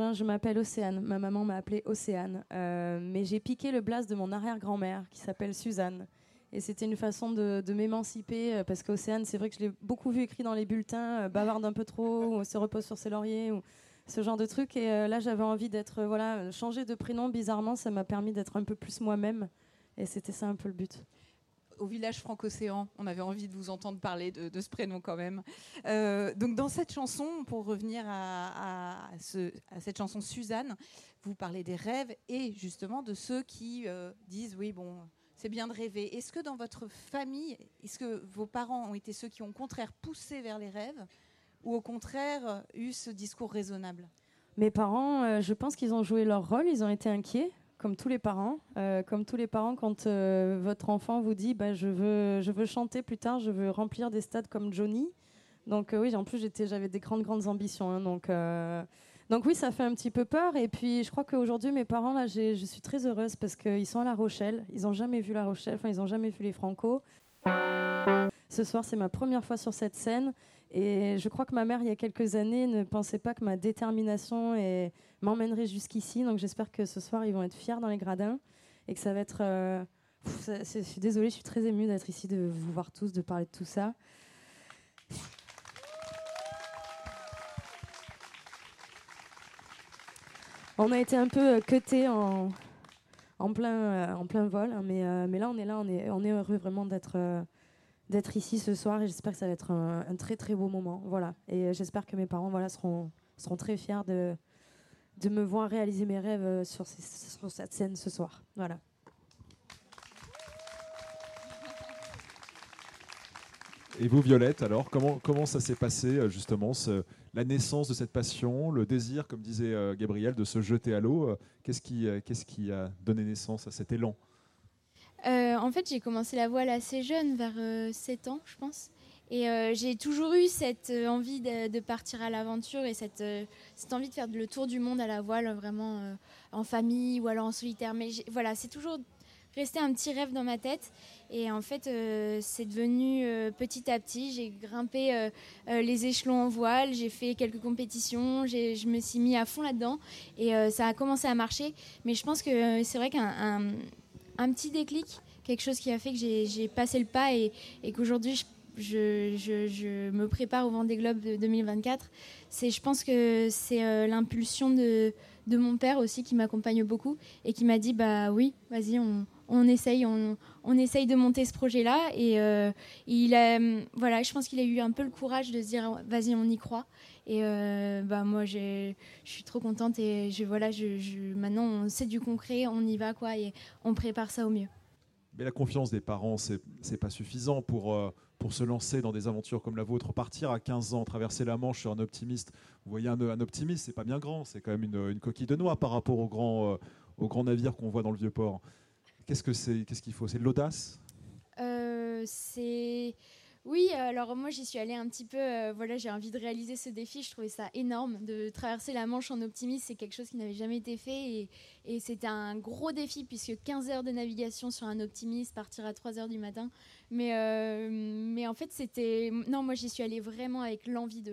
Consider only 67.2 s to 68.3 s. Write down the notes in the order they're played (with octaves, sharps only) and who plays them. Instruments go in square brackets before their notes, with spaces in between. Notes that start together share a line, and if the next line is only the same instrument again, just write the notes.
[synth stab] F#3 [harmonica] C4 D4
[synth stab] G3 [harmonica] C4 D4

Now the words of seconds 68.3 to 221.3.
Ce soir, c'est ma première fois sur cette scène. Et je crois que ma mère, il y a quelques années, ne pensait pas que ma détermination m'emmènerait jusqu'ici. Donc j'espère que ce soir, ils vont être fiers dans les gradins et que ça va être. Euh, je suis désolée, je suis très émue d'être ici, de vous voir tous, de parler de tout ça. On a été un peu cutés en, en, plein, euh, en plein vol, hein, mais, euh, mais là, on est là, on est, on est heureux vraiment d'être ici ce soir et j'espère que ça va être un, très très beau moment. Voilà. Et j'espère que mes parents voilà, seront, seront très fiers de, de me voir réaliser mes rêves euh, sur, sur cette scène ce soir. Voilà. Et vous, Violette, alors, comment, comment ça s'est passé, euh, justement, la naissance de cette passion, le désir, comme disait euh, Gabriel, de se jeter à l'eau Qu'est-ce qui, qui a donné naissance à cet élan? Euh, en fait, j'ai commencé la voile assez jeune, vers 7 euh, ans, je pense. Et euh, j'ai toujours eu cette envie de, partir à l'aventure et cette, cette, envie de faire le tour du monde à la voile, vraiment en famille ou alors en solitaire. Mais voilà, c'est toujours resté un petit rêve dans ma tête. Et en fait, c'est devenu petit à petit. J'ai grimpé les échelons en voile, j'ai fait quelques compétitions, je me suis mis à fond là-dedans et ça a commencé à marcher. Mais je pense que c'est vrai qu'un un petit déclic, quelque chose qui a fait que j'ai passé le pas et, qu'aujourd'hui je, je, me prépare au Vendée Globe de 2024. C'est, je pense que c'est euh, l'impulsion de, de, mon père aussi qui m'accompagne beaucoup et qui m'a dit bah oui, vas-y, on, on, essaye, on, on, essaye de monter ce projet-là. Et euh, il a, voilà, je pense qu'il a eu un peu le courage de se dire vas-y, on y croit. Et euh, bah moi, je suis trop contente et je, voilà, je, maintenant, on sait du concret, on y va quoi, et on prépare ça au mieux. Mais la confiance des parents, c'est n'est pas suffisant pour, euh, pour se lancer dans des aventures comme la vôtre. Partir à 15 ans, traverser la Manche sur un optimiste. Vous voyez, un, un optimiste, c'est pas bien grand, c'est quand même une, coquille de noix par rapport aux grands, euh, aux grands navires qu'on voit dans le vieux port. Qu'est-ce que c'est Qu'est-ce qu'il faut? C'est de l'audace? C'est oui, alors moi j'y suis allée un petit peu, euh, voilà, j'ai envie de réaliser ce défi, je trouvais ça énorme, de traverser la Manche en optimiste, c'est quelque chose qui n'avait jamais été fait et, c'était un gros défi puisque 15 heures de navigation sur un optimiste, partir à 3 heures du matin, mais, euh, mais en fait c'était, non moi j'y suis allée vraiment avec l'envie de